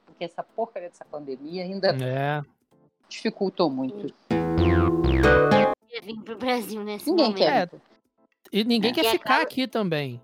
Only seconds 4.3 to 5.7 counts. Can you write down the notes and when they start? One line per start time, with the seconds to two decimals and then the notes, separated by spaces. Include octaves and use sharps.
4.31 E2
4.58 F2 F4
5.04 C2
5.23 D3 F#4 B4 D#5
5.51 G#3 C4 C5 G#5